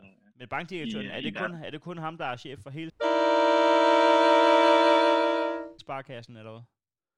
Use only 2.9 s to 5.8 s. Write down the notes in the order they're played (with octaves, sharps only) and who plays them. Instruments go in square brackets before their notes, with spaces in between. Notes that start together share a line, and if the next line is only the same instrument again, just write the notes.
[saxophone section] D#4 E4 A#4 D5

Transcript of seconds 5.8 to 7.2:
sparkassen, eller hvad?